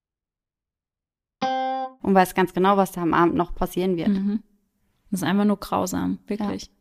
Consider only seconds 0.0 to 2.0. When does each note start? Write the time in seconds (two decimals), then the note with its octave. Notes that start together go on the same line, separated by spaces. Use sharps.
1.42 C4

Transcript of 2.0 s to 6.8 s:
und weiß ganz genau, was da am Abend noch passieren wird. Das ist einfach nur grausam, wirklich.